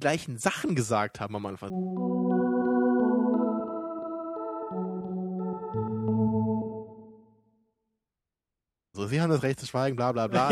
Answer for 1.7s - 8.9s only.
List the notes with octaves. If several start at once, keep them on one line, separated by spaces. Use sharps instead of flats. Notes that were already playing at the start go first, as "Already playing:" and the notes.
Already playing: F#3
B3
F#4
B3
A3
E4
E4
E4
A4
F#3
F#3
A4
A2
A3